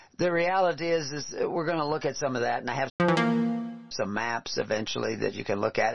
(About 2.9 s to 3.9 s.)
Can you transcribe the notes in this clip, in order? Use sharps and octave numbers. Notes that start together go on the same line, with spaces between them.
F3
E3
A#3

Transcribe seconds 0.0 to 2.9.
the reality is, is we're going to look at some of that, and I have